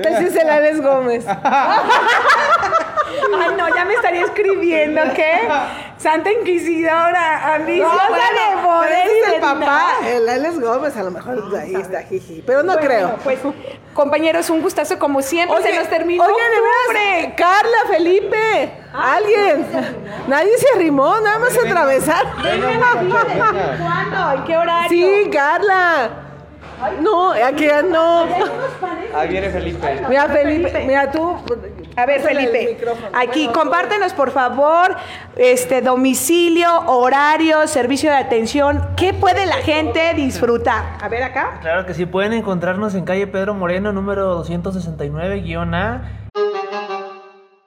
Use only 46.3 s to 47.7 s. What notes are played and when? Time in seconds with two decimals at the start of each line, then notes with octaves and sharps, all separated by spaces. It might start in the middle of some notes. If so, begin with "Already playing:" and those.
46.36 G#3 G#4
46.54 G3 G4
46.72 G#3 G#4
46.89 G3 G4